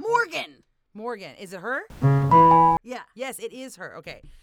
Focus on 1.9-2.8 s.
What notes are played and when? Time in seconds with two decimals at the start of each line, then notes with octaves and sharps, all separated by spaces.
2.02 C#3
2.31 E3 B5
2.51 G#5